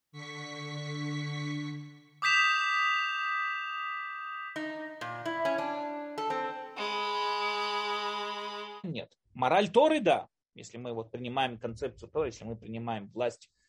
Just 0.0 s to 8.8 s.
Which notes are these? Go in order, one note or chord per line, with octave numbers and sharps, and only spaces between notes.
D3 C#6 B6
D6 D#6 G6 B6 E7 F7
D#4
A#2
E4
C#4
D4
A4
C4
G#3 B5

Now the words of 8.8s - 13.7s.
Нет. Мораль Торы, да. Если мы вот принимаем концепцию Торы, если мы принимаем власть